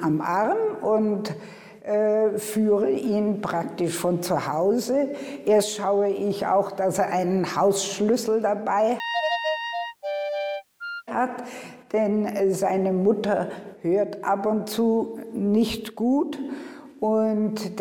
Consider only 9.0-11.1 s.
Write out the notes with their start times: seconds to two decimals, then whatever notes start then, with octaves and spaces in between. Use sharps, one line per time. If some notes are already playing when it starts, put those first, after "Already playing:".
Already playing: A#5
9.14 F5
9.22 D#5
9.30 F5
9.44 D#5
9.73 F5
10.03 D5 G5
10.32 G5
10.81 F6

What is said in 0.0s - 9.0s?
am Arm und äh, führe ihn praktisch von zu Hause. Erst schaue ich auch, dass er einen Hausschlüssel dabei